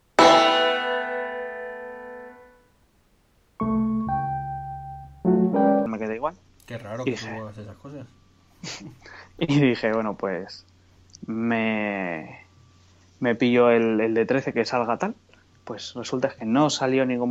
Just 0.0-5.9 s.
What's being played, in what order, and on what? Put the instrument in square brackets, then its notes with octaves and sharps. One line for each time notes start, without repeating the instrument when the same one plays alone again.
[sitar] A3 B3 [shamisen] E4 [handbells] G5 G#5 E6
[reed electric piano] C2 A3 C#6
C#2 G5
F#3 A3 F4 F#4
G#3 C#4 A#4 B4 D5 G5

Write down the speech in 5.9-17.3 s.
me quedé igual. Qué raro Y que dije- tú hagas esas cosas. Y dije, bueno, pues me, me pillo el, el de 13 que salga tal. Pues resulta que no salió ningún